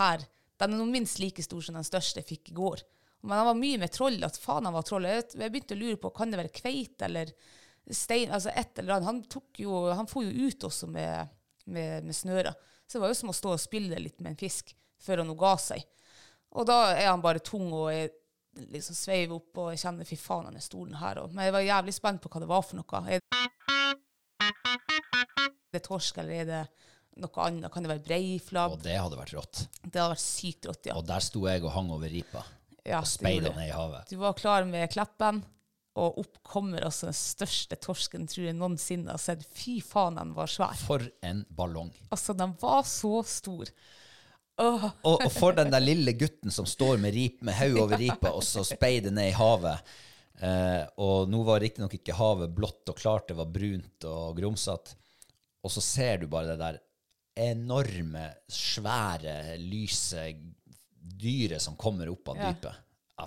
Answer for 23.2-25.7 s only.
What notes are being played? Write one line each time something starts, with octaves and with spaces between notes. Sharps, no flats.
B3
C#4
G#3
B3
D#4
B3
C#4